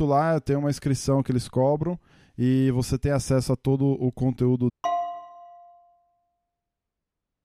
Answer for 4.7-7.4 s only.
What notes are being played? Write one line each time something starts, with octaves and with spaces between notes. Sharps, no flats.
F5 C6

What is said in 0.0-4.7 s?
lá, tem uma inscrição que eles cobram e você tem acesso a todo o conteúdo